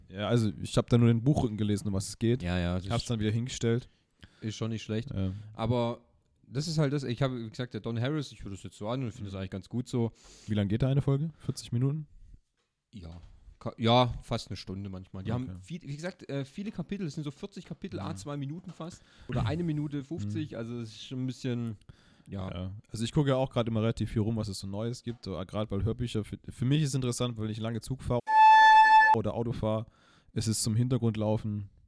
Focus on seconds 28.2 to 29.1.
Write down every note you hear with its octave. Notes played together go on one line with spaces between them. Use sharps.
A5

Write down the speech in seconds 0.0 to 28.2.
Ja, also ich habe da nur den Buchrücken gelesen, um was es geht. Ja, ja, Ich habe es dann wieder hingestellt. ist schon nicht schlecht. Ja. Aber das ist halt das, ich habe, wie gesagt, der Don Harris, ich höre das jetzt so an und finde das eigentlich ganz gut so. Wie lange geht da eine Folge? 40 Minuten? Ja. Ja, fast eine Stunde manchmal. Die Okay. haben, viel, wie gesagt, äh, viele Kapitel, es sind so 40 Kapitel, a zwei Minuten fast. Oder eine Minute 50, also es ist schon ein bisschen, ja. Ja. Also ich gucke ja auch gerade immer relativ viel rum, was es so Neues gibt. So, Gerade weil Hörbücher, für, für mich ist es interessant, weil ich lange Zug fahre